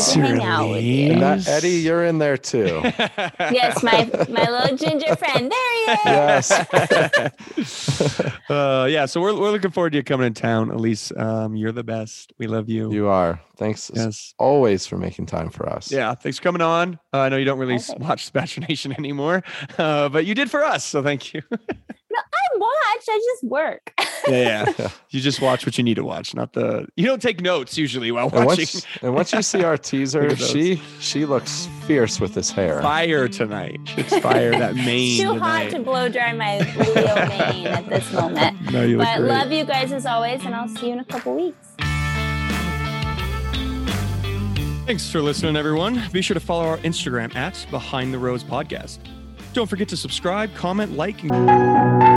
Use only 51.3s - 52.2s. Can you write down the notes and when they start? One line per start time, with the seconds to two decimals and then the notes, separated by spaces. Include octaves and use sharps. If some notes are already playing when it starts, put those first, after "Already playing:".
Already playing: B2 F#3 B3
51.48 G#5
51.74 B2 F#3 B3 G#5
52.01 A5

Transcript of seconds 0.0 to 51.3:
to hang out with you. And that Eddie, you're in there too. Yes, my my little ginger friend. There he is. Yes. uh, yeah. So we're we're looking forward to you coming in town, Elyse. Um, you're the best. We love you. You are. Thanks as yes. always for making time for us. Yeah, thanks for coming on. Uh, I know you don't really Okay. watch Bachelor Nation anymore, uh, but you did for us, so thank you. no, I watch. I just work. yeah, yeah. You just watch what you need to watch, not the. You don't take notes usually while And watching. once, and once you see our teaser, Look at those. she she looks fierce with this hair. Fire tonight. It's fire that mane It's Too tonight. hot to blow dry my Leo mane at this moment. no, you look But great. love you guys as always, and I'll see you in a couple weeks. Thanks for listening, everyone. Be sure to follow our Instagram at Behind the Rose Podcast. Don't forget to subscribe, comment, like, and